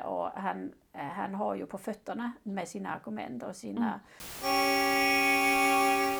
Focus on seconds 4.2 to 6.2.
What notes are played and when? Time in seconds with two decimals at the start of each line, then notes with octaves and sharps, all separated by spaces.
4.42 C#4 G4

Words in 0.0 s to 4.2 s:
och han, eh, han har ju på fötterna med sina argument och sina